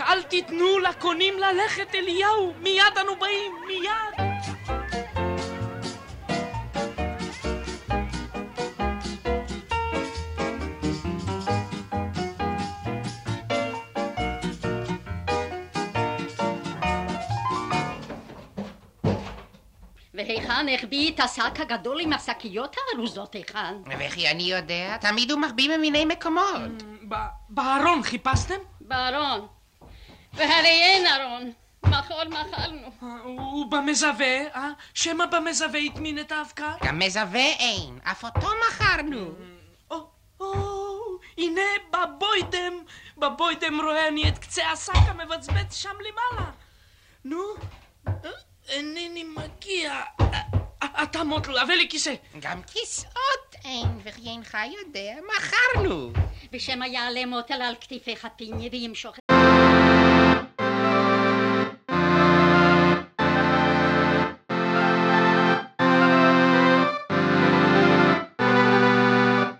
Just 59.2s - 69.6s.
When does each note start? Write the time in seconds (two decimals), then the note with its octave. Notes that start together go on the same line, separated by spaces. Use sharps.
59.29 E2 C3 F3 A3 C4 C5
60.59 A2 G3 C4 C5
60.84 E5
60.92 D5
61.89 F2 D3 F3 C4
62.15 E5
62.22 D5
62.39 E5
62.54 F5
63.19 F2 D3 A3 C4 A5
63.36 G5
63.52 G5
64.49 C3 F3 A3
64.75 F5
64.81 G5
65.09 G5
65.14 A5
65.25 A5
65.37 G5
65.47 G5
65.79 C3 F3 C4 A5
65.90 G5
66.01 F5
66.12 E5
66.53 B4
66.65 C5
66.78 D5
67.10 G2 D3 F3 C4
67.42 B4
67.53 B4
67.64 A4
67.75 G4
67.82 F4
67.90 A4
67.99 F4
68.08 E4
68.39 B2 G3 B3 A4
68.47 C5
68.56 B4
68.65 A4
68.72 G4
68.83 B4
69.38 D5